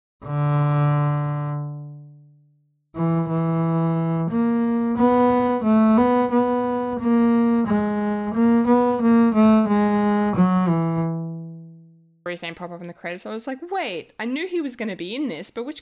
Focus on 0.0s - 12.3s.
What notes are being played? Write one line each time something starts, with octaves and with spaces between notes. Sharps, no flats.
D3
E3
E3
A#3
B3
A3
B3
B3
A#3
G#3
A#3
B3
A#3
A3
G#3
F#3
E3